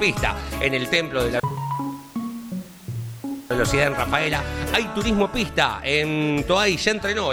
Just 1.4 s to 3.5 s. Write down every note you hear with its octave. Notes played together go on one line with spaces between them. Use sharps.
C#3 B5
A#5
B5
C#4
A#3 C#6
F#3
A#2
C#4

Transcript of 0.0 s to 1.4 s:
Pista en el Templo de la